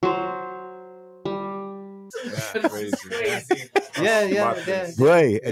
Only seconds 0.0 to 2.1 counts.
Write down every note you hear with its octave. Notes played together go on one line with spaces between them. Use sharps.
F#3 C5
G3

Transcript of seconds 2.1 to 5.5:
Yeah, crazy. Yeah, yeah, Madness. yeah. Boy, Yeah.